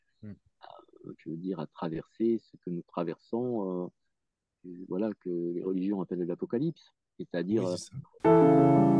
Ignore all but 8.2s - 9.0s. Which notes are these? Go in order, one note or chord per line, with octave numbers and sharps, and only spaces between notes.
E3 A4
C#3
C#3
G3